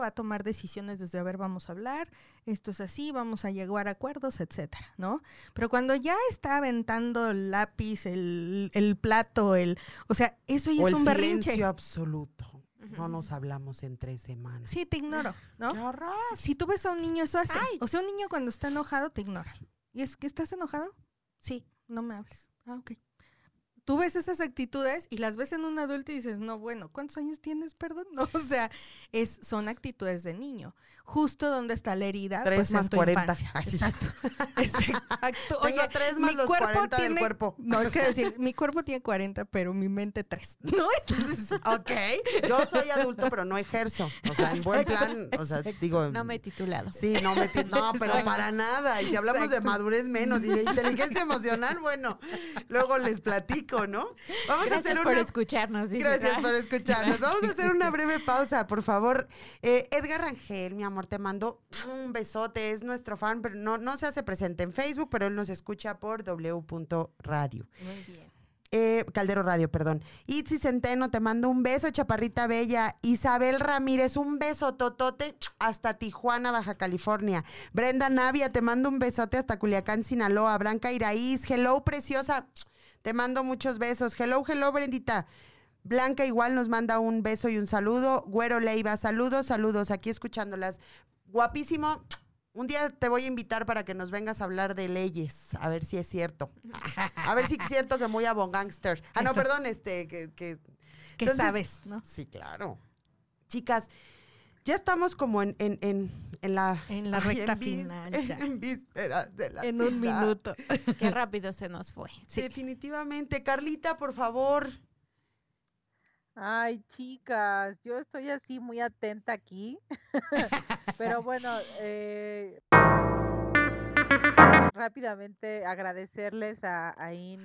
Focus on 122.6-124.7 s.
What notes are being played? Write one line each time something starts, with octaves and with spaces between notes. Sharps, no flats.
A#1 A2 D#3 E3 G3 D#4
D4
D4
C#4
D4
F2 D3 D#3 G3 A#3 C#4 D#4
D#4